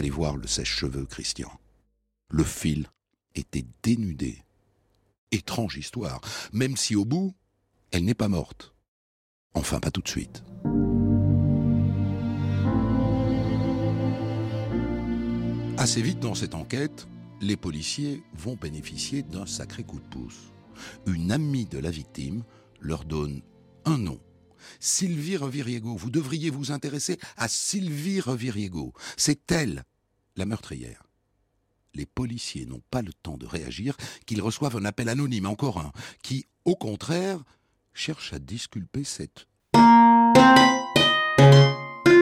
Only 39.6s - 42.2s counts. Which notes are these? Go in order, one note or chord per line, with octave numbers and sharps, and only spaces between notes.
A#3
C4
B5
D#5
C#3
C6
F4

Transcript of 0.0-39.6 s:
allé voir le sèche-cheveux Christian. Le fil était dénudé. Étrange histoire, même si au bout, elle n'est pas morte. Enfin, pas tout de suite. Assez vite dans cette enquête, les policiers vont bénéficier d'un sacré coup de pouce. Une amie de la victime leur donne un nom. Sylvie Reviriego. Vous devriez vous intéresser à Sylvie Reviriego. C'est elle, la meurtrière. Les policiers n'ont pas le temps de réagir qu'ils reçoivent un appel anonyme, encore un, qui, au contraire, cherche à disculper cette